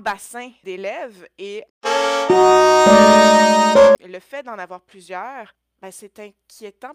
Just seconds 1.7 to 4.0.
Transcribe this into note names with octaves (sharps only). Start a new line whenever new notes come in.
A#3 C#4 A4
D#4 F#4 D#5 A#5
G#3 A3 D5
D4 A#4 C5 C#5